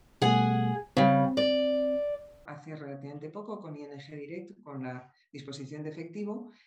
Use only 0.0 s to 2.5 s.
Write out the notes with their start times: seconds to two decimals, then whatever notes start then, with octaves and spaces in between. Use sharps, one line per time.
0.22 B2 G3 A3 G#4 F#5 G#5
0.97 C#3 G3 C4
1.37 D5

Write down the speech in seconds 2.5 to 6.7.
hace relativamente poco con ING Direct, con la disposición de efectivo,